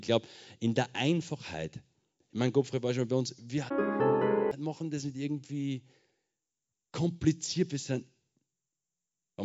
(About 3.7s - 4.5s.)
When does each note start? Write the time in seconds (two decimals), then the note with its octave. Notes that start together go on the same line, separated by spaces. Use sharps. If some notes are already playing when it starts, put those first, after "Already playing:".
Already playing: C#4 D#4 F4
3.78 G#3 G#4
3.99 C3 A4
4.21 G#3 B4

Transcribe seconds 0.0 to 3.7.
glaube, in der Einfachheit, ich meine, Gottfried war schon bei uns, wir